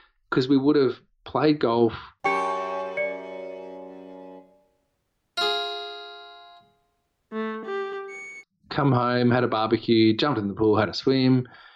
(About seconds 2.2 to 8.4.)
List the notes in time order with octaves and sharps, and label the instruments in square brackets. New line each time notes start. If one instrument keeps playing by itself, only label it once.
[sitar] F#2 G4 [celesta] G5 C#6 C#7
[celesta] D5 C#7
[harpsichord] F4 G#4
[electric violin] A3
G4
C#7